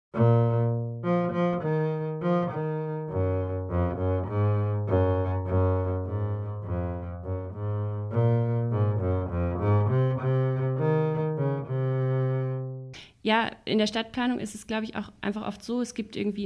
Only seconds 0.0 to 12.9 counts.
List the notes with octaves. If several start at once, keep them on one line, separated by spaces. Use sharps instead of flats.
A#2
F3
F3
D#3
F3
D#3
F#2
F2
F#2
G#2
F#2
F#2
G#2
F2
F#2
G#2
A#2
G#2
F#2
F2
G#2
C3
C3
D#3
C#3
C3